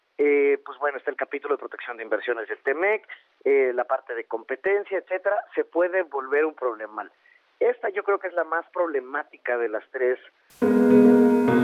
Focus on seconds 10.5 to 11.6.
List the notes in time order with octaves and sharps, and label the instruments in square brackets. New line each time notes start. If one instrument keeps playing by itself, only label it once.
[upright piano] G#3 B3 [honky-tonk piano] A#3
[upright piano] G#3 B3
[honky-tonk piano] A#3
[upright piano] B2 [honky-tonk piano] A#3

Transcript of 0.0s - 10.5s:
eh, pues bueno, está el capítulo de protección de inversiones del TEMEC, eh, la parte de competencia, etcétera, se puede volver un problema. Esta yo creo que es la más problemática de las tres